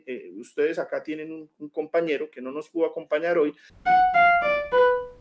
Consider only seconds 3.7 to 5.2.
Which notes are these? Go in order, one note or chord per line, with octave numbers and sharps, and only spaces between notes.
F#5
F5
D5
B4